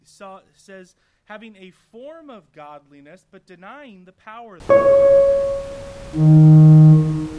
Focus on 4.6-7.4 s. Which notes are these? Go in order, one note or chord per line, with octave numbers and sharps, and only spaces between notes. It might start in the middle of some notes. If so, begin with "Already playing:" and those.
C#5
D#3